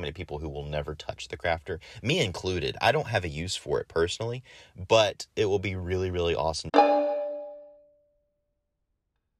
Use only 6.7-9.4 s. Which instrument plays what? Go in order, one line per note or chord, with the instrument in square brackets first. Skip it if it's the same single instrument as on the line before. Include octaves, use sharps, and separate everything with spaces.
[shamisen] D4 D5 G#5